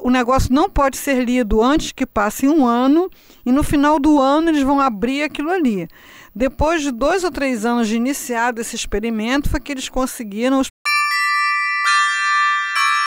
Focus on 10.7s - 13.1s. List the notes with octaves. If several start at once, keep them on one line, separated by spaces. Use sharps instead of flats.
D6 A6 D7
B6
D6 F6 G6 A6 D#7
C#6 E6 G#6 D7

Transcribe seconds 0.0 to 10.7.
O negócio não pode ser lido antes que passe um ano, e no final do ano eles vão abrir aquilo ali. Depois de dois ou três anos de iniciado esse experimento, foi que eles conseguiram os